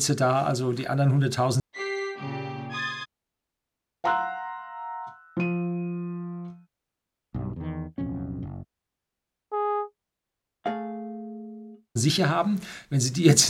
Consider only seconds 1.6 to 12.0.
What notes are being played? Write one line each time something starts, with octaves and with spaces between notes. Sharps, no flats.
G4 B6 C7
A#2 C#3 G4
C6 D#6 G#6 A6
F5 F#5 A#5 C6 E6 F#6
F3 D#7
B1 G2
E2 D#3
D1 B1 F2 C#4
F#1
G#4
A3 G#4 F5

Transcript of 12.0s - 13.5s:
sicher haben, wenn Sie die jetzt